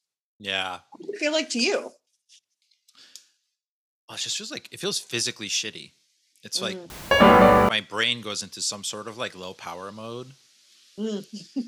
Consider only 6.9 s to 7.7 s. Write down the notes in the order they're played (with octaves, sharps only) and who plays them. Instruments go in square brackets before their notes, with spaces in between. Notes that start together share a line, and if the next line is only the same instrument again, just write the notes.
[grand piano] C#5
B1 A2 G3 B3 D5
D5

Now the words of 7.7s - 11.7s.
my brain goes into some sort of like low power mode. Mm.